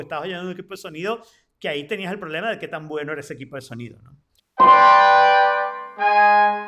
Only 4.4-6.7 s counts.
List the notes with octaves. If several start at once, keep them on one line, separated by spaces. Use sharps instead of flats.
B4 D5 G5 C6
G#3 G#5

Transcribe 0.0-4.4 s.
estabas yendo un equipo de sonido, que ahí tenías el problema de qué tan bueno era ese equipo de sonido, ¿no?